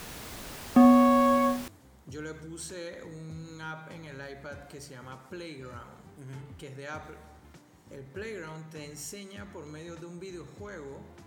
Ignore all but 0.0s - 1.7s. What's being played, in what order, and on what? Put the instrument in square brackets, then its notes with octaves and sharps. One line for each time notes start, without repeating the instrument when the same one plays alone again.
[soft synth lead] B3 [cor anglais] C#5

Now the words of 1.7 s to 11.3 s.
yo le puse un app en el iPad que se llama Playground, que es de Apple. El Playground te enseña por medio de un videojuego